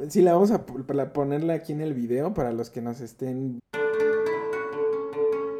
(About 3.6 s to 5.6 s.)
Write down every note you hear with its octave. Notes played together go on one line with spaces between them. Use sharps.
D3 D4
A3
D4
A3
E4
D3
C#4 F#4
D3
C#4
D3
C#4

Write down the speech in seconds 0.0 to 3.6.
Sí, la vamos a para ponerla aquí en el video para los que nos estén